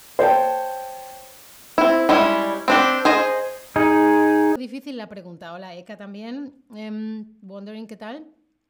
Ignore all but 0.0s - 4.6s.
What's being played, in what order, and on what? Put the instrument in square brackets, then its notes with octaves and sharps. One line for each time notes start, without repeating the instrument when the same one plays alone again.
[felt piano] C5 C#5 G5 A5
[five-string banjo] C4 E4
G3 G#3 C#4 E4
C4 D4 G4
G#4 C5 D#5
[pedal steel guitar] D#4 G#4